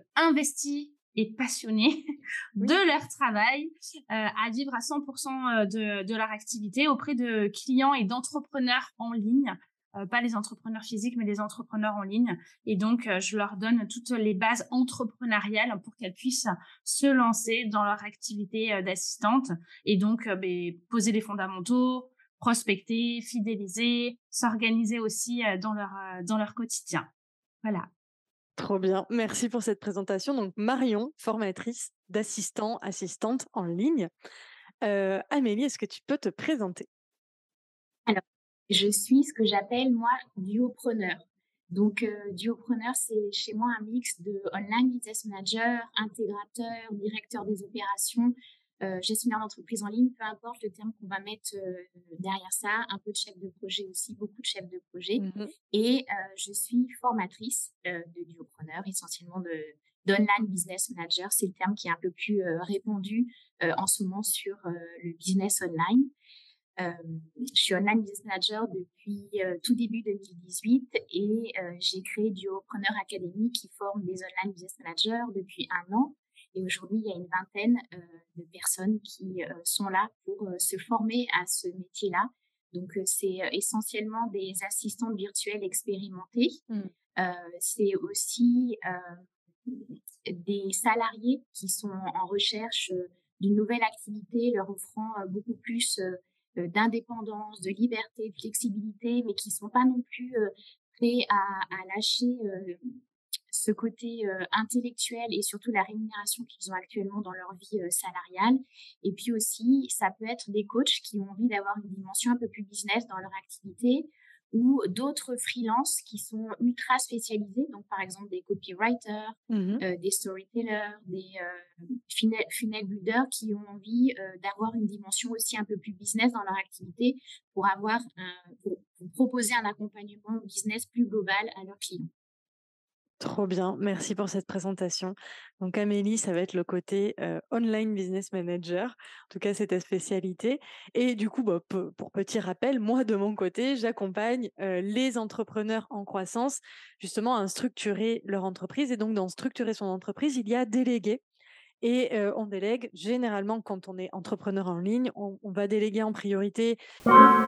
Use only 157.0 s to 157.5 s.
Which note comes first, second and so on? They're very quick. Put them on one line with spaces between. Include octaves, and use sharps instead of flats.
A#3 F#4 C5 A3 C#4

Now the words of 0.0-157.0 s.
investies et passionnées de leur travail, à vivre à 100% de, de leur activité auprès de clients et d'entrepreneurs en ligne pas les entrepreneurs physiques, mais les entrepreneurs en ligne. Et donc, euh, je leur donne toutes les bases entrepreneuriales pour qu'elles puissent se lancer dans leur activité euh, d'assistante et donc ben, poser les fondamentaux, prospecter, fidéliser, s'organiser aussi dans leur dans leur quotidien. Voilà. Trop bien. Merci pour cette présentation. Donc Marion, formatrice d'assistants, assistante en ligne. Amélie, est-ce que tu peux te présenter? Alors, je suis ce que j'appelle moi duopreneur. Donc euh, duopreneur, c'est chez moi un mix de online business manager, intégrateur, directeur des opérations, euh, gestionnaire d'entreprise en ligne, peu importe le terme qu'on va mettre euh, derrière ça, un peu de chef de projet aussi, beaucoup de chefs de projet. Mm-hmm. Et je suis formatrice de duopreneur, essentiellement de d'online business manager, c'est le terme qui est un peu plus répandu en ce moment sur le business online. Euh, je suis online business manager depuis euh, tout début 2018 et euh, j'ai créé Duopreneur Academy qui forme des online business managers depuis un an. Et aujourd'hui, il y a une vingtaine de personnes qui sont là pour se former à ce métier-là. Donc, c'est essentiellement des assistantes virtuelles expérimentées. Mmh. c'est aussi des salariés qui sont en recherche d'une nouvelle activité, leur offrant beaucoup plus d'indépendance, de liberté, de flexibilité, mais qui sont pas non plus euh, prêts à, à lâcher euh, ce côté intellectuel et surtout la rémunération qu'ils ont actuellement dans leur vie salariale. Et puis aussi, ça peut être des coachs qui ont envie d'avoir une dimension un peu plus business dans leur activité, ou d'autres freelances qui sont ultra spécialisés, donc par exemple des copywriters, mmh euh, des storytellers, des euh, funnel, builders qui ont envie euh, d'avoir une dimension aussi un peu plus business dans leur activité pour avoir un, pour proposer un accompagnement business plus global à leurs clients. Trop bien, merci pour cette présentation. Donc Amélie, ça va être le côté online business manager, en tout cas c'est ta spécialité. Et du coup, bah, pour petit rappel, moi de mon côté, j'accompagne les entrepreneurs en croissance justement à structurer leur entreprise. Et donc dans structurer son entreprise, il y a déléguer. Et on délègue généralement quand on est entrepreneur en ligne, on va déléguer en priorité